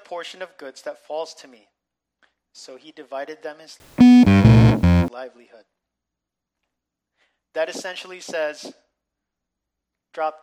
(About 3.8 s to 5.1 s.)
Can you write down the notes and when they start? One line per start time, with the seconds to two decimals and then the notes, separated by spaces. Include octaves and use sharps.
4.00 B3
4.26 G2
4.44 C2 A#2 A3
4.83 F2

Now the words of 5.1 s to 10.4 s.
livelihood. That essentially says, drop